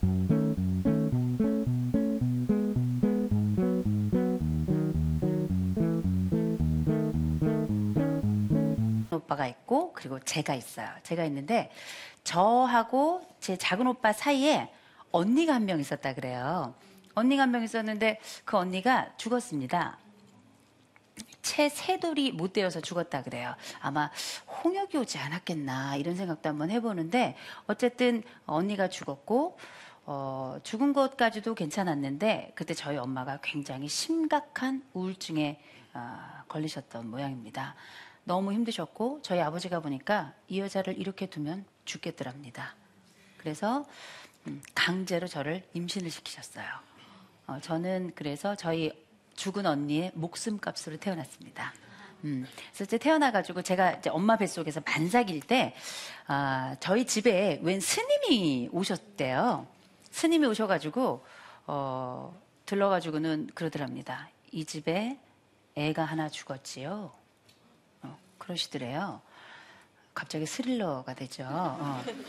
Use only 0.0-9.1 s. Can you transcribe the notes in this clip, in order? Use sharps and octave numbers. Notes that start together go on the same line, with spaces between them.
F#2
D#3 A3 C#4
F#2
D#3 A3 C#4
B2
A3 C#4
B2
A3 C#4
B2
G#3 B3
B2
G#3 B3
G#2
F#3 B3
G#2
F#3 B3
D#2
D#3 F#3
D#2
D#3 F#3
F#2
E3 A3
F#2
E3 A3
D#2
D#3 A3
D#2
D#3 A3
G#2
D#3 A3 C#4
G#2
D#3 A3 C#4
A2